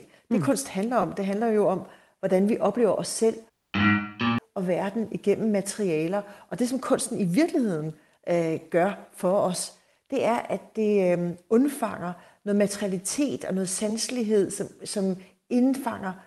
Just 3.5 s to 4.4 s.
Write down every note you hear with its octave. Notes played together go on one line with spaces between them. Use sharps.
G2
G#2
A#2